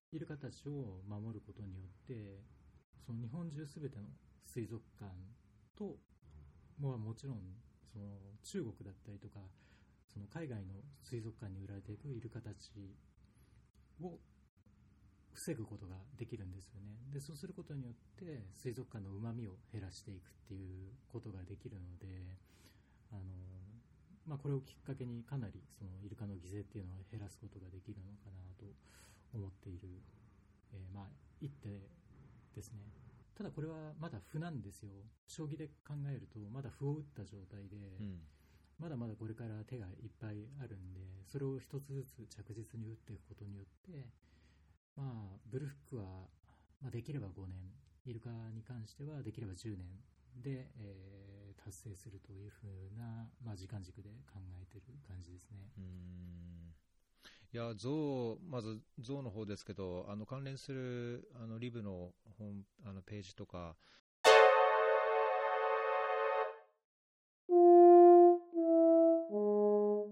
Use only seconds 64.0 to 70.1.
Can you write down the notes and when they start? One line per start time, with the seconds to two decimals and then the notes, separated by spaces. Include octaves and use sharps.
64.24 A4 C5 C#5 D#5 F#5 A5
67.52 F4
68.55 E4
69.32 G#3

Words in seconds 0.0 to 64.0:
イルカたちを守ることによってその日本中すべての水族館とももちろんその中国だったりとかその海外の水族館に売られていくイルカたちを防ぐことができるんですよね。でそうすることによって水族館のうまみを減らしていくっていうことができるのであの、まあ、これをきっかけにかなりそのイルカの犠牲っていうのは減らすことができるのかなと思っている、えー、まあ一手ですね。ただこれはまだ歩なんですよ。将棋で考えるとまだ歩を打った状態で、うん。まだまだこれから手がいっぱいあるんで、それを一つずつ着実に打っていくことによって、まあ、ブルフックは、まあ、できれば5年、イルカに関してはできれば10年 で、えー、達成するというふうな、まあ、時間軸で考えてる感じですね。うんいや象、まず象の方ですけど、あの関連するあのリブの本あのページとか、